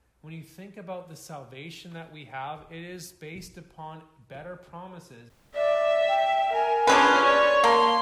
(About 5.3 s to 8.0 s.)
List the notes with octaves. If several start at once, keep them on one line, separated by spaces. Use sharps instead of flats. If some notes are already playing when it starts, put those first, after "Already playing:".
D5 E5
G5
A#4 G#5
C#4 D4 F4 G#4 B4
C#5 D5
A#3 A5 C6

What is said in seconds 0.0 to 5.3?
When you think about the salvation that we have, it is based upon better promises